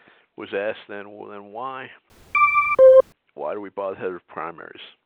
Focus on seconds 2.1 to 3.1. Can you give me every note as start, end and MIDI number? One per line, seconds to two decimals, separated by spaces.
2.35 2.74 86
2.79 3.00 72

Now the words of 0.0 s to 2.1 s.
was asked then, well, then why?